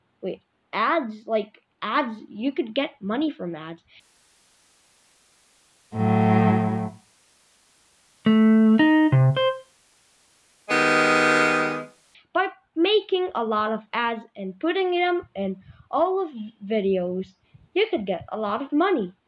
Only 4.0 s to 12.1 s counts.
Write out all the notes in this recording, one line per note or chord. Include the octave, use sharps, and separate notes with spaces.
A2 F#3
A3
D#4
C3
C5
D#3 G3 G#3 B3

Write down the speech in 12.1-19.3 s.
By making a lot of ads and putting them in all of videos, you could get a lot of money.